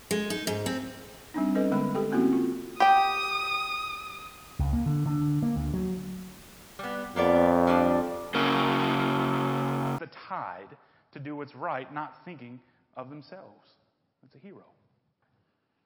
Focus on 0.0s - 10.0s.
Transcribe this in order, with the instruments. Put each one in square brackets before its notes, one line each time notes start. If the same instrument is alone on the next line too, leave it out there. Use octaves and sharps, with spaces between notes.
[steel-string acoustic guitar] G#3
D#4
G#2
C4
[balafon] G3 C4 D4 D#4
C#4 A4 B4 D#5
D3 G#3 B3 B5
G4 A4 G5
A#3 C4 C#4 E4 F#4
F4
[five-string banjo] G4 G5 [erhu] D#6
[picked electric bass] C#2
A#3
D3
D3
A#3
D2
F#3
[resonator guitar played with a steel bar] G3 B3
[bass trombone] F2 [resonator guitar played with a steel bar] A#3 B3 D5
[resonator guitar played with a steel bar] F3 G3 D4
[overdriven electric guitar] C#3 A#3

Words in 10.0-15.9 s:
the tide to do what's right, not thinking of themselves. That's a hero.